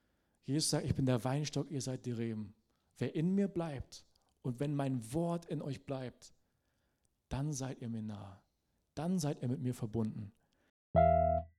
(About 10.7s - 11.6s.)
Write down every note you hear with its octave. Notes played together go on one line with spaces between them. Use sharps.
E2 E5 F5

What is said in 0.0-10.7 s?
Jesus sagt, ich bin der Weinstock, ihr seid die Reben. Wer in mir bleibt und wenn mein Wort in euch bleibt, dann seid ihr mir nahe. Dann seid ihr mit mir verbunden.